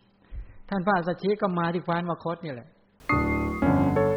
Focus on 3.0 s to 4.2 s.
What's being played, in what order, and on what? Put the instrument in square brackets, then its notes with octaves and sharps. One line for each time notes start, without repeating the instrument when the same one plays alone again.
[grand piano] D1 D4 [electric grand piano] C#6 D#6 C7
[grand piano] G1 D3 [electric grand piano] F2 C#4
[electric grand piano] A4 C#5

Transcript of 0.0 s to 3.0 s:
ท่านพระสัชชิก็มาที่ฟ้านวคตเนี่ยแหละ